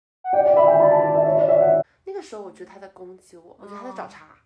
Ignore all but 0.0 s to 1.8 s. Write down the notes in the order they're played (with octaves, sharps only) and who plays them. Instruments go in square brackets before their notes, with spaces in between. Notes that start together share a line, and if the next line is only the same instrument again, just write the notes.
[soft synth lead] F#5
[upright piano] D5 [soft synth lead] G5
[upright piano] D5
[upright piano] E5 [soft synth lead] B5
[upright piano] G5
[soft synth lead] D5 [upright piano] B5
[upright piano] A5
E5
C#5
D5
E5
F#5